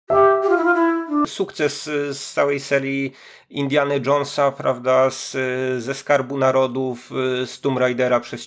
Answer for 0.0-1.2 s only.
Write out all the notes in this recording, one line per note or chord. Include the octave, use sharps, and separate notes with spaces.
G4 E5
G4
F4
E4
F4
E4
D4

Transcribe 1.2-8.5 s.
sukces z całej serii Indiany Jonesa, prawda, z, ze Skarbu Narodów, z Tomb Raidera przez